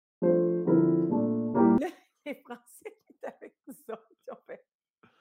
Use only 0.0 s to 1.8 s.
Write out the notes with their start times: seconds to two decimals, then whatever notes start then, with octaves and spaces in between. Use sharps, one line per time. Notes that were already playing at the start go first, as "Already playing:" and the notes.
0.22 F3 A3 D4 F4 C5
0.65 D3 F3 C4 E4 A#4
1.09 A#2 A3 D4
1.53 A#2 G3 A#3 E4 G4